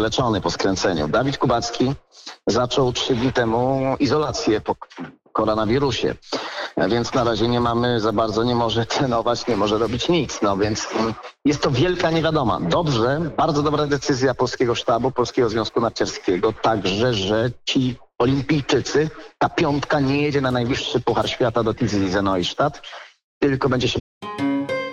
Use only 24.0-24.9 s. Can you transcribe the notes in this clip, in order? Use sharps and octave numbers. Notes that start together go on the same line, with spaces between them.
G#3
C#3
C5